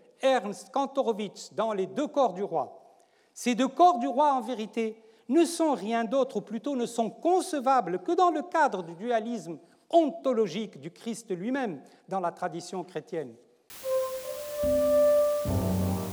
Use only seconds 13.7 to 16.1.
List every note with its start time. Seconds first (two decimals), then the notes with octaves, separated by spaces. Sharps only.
13.83 C5
14.25 D5
14.63 C4
15.45 G#1 C#2 F#2 C3 A3
15.74 D#2 A#2